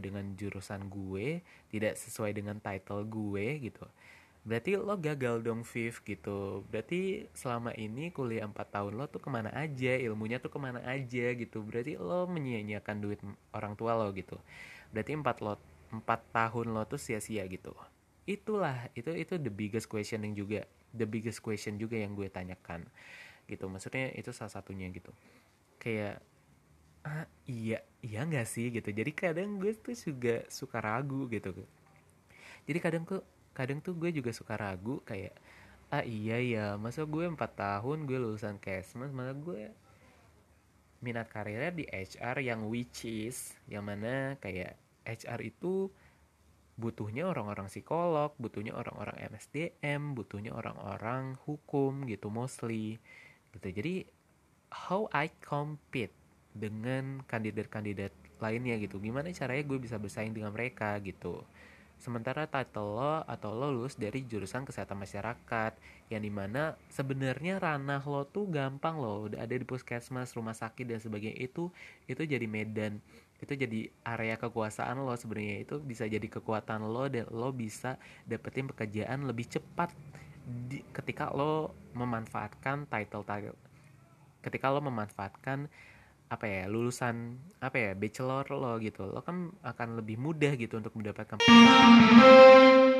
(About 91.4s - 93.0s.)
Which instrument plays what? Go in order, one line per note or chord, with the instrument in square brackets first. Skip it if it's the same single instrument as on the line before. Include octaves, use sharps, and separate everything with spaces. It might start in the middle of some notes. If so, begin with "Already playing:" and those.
Already playing: [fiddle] A#4
[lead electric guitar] A#3
C4
A#3
A3
A#3
[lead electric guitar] C4 [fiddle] C5